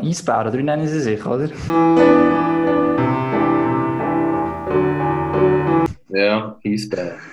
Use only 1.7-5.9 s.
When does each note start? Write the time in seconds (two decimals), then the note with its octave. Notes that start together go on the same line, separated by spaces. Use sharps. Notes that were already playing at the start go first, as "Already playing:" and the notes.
Already playing: E3
1.97 B3 D4
2.31 E3
2.64 B3 D4
2.98 C3
3.32 E3 A3 D4 G4
3.65 C3
3.99 E3 A3 D4 G4
4.33 E2
4.67 D3 F#3
5.00 E2
5.33 D3 F#3
5.67 E3